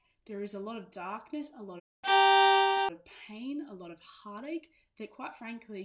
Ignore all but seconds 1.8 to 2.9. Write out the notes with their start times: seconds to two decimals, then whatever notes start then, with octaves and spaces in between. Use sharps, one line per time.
2.05 G4 A#5